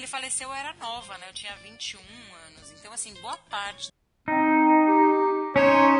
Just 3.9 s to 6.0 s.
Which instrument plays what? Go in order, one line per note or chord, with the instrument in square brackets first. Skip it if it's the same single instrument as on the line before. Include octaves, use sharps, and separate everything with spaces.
[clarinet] C4 [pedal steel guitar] D#4
[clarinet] G4
[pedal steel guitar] C#4 D#4 C5 [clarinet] C#5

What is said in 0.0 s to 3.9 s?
ele faleceu, eu era nova, né? Eu tinha 21 anos. Então, assim, boa parte